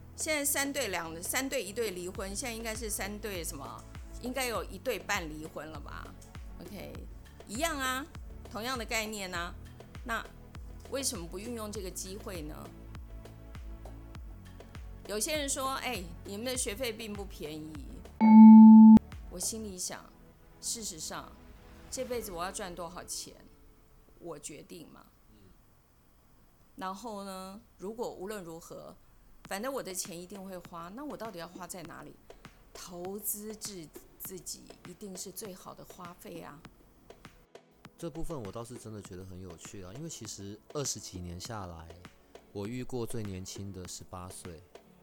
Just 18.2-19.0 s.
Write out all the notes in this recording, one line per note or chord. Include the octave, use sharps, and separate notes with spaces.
A3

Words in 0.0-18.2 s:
现在三对两三对一对离婚，现在应该是三对什么？应该有一对半离婚了吧？OK，一样啊，同样的概念啊。那。为什么不运用这个机会呢？有些人说：“哎，你们的学费并不便宜。”